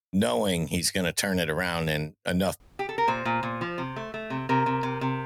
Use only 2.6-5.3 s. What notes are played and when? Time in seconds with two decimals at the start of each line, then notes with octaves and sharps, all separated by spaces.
2.79 G4
2.89 A4
2.98 A#4
3.08 A#2 C5
3.25 A#2
3.43 A#2
3.61 F3
3.78 C3
3.96 A3
4.14 A3
4.30 C3
4.49 C3 A#4
4.66 C3
4.83 C3
5.01 C3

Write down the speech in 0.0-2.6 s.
knowing he's going to turn it around and enough